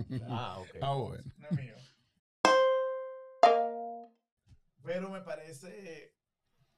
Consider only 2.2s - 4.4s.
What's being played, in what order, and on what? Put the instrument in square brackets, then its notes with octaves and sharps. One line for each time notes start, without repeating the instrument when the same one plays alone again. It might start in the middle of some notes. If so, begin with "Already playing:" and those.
[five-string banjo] C5
[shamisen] A#3 D#5 F5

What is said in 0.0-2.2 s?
la- Ah, ok. Ah, bueno. no es mío.